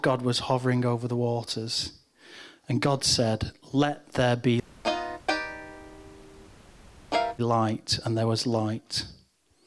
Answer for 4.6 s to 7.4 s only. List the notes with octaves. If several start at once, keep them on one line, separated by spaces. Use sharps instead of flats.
B3 D#4 F4 D#5
D#4 G4 B4 D5 G5
E3 G3 A#4 E5 F5